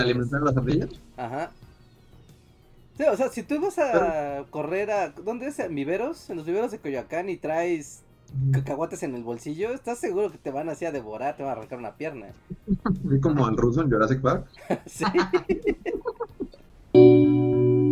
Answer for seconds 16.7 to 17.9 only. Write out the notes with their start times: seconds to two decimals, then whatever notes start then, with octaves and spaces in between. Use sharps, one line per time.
16.95 B2 D4 F#4
17.24 B2
17.53 B2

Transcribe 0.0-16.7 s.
alimentar las ardillas? Ajá. Sí, o sea, si tú vas a correr a... ¿Dónde es? ¿En viveros? En los viveros de Coyoacán y traes cacahuates en el bolsillo, ¿estás seguro que te van así a devorar, te van a arrancar una pierna? Así como al ruso en Jurassic Park. Sí.